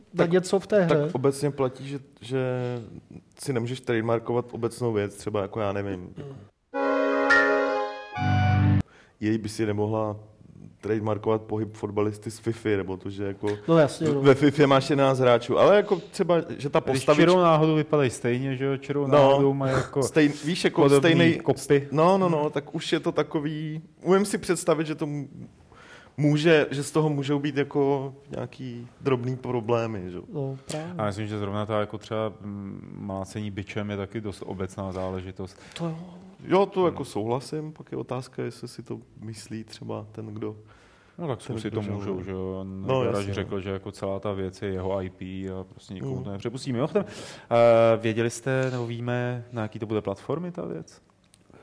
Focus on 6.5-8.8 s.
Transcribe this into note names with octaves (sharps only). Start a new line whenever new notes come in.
C#4 G#4 B4 C5 D#5
F6 A6 A#6
G#5
G2 B2 D3 F#5 D6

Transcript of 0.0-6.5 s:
Tak- něco v té hře. Tak obecně platí, že, že si nemůžeš trademarkovat obecnou věc, třeba jako já nevím,